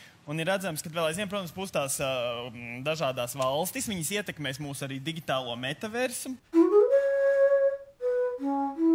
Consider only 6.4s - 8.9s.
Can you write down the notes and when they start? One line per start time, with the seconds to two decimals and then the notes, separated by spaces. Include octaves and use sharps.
6.53 E4
6.62 F#4
6.71 G#4
6.81 B4
6.89 C#5
8.01 B4
8.39 C#4
8.76 E4